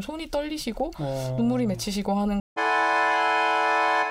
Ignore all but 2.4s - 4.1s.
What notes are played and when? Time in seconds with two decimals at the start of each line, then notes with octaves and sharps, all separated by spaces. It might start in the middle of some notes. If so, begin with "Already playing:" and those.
2.57 E4 A4 D5 F#5 G#5 C6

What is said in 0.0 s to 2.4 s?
손이 떨리시고 어. 눈물이 맺히시고 하는